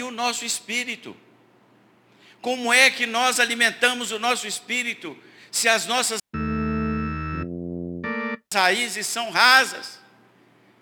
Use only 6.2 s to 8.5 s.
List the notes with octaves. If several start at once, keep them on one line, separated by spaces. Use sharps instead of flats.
D#2 A3 E6
F2
A3 A#3 D5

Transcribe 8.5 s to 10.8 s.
raízes são rasas?